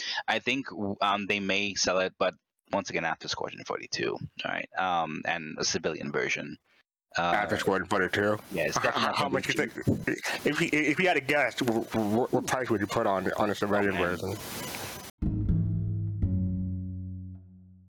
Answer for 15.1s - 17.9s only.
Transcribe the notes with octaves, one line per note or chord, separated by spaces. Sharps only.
G#1 D#4
G#2 E3
F#2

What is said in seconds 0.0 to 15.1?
I think um they may sell it, but once again after Squadron 42, all right, um, and a civilian version. Uh, After Squadron 42. Yeah, it's How- definitely how, how much you think? If you if you had to guess, what, what price would you put on on a civilian version?